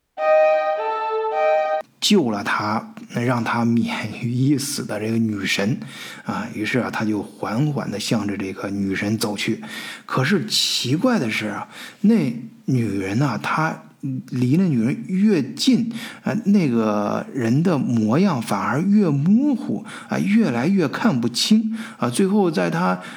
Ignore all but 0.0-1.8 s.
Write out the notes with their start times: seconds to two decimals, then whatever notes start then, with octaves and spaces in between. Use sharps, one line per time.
0.19 D#5 G5
0.79 A4
1.33 D#5 G5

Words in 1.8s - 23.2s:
救了他、让他免于一死的这个女神啊。于是啊，他就缓缓地向着这个女神走去。可是奇怪的是啊，那女人呢，她。离那女人越近，啊，那个人的模样反而越模糊，啊，越来越看不清，啊，最后在他